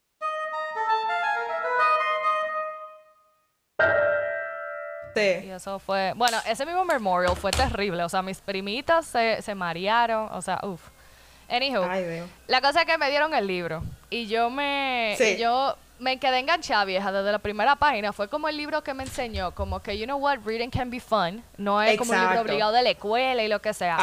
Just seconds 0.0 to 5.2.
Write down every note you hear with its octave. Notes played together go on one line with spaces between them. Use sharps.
D#5
A#5
A4
A5
F5
G#5
A#4
E5
B4
D#5
C6
D#5
D5 E5 F6 G6 A#6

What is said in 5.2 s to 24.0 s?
Sí. Y eso fue... Bueno, ese mismo memorial fue terrible. O sea, mis primitas se, se marearon. O sea, uff. Anywho, Ay, la cosa es que me dieron el libro. Y yo me... Sí. y yo me quedé enganchada, vieja, desde la primera página. Fue como el libro que me enseñó, como que, you know what, reading can be fun. No es como un libro obligado de la escuela y lo que sea.